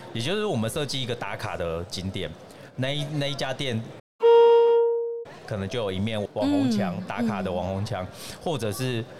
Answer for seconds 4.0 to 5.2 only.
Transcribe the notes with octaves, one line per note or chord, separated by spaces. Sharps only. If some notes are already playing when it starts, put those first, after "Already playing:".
A#4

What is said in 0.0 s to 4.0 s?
也就是我们设计一个打卡的景点。那一那一家店